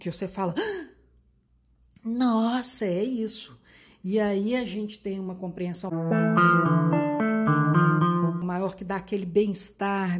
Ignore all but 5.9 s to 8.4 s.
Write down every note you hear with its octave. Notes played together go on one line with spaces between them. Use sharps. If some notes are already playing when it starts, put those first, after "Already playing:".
Already playing: E3
A3
F3
D3
D4
A3
D3 D#3
F3
F3
E3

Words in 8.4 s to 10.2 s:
maior que dá aquele bem-estar,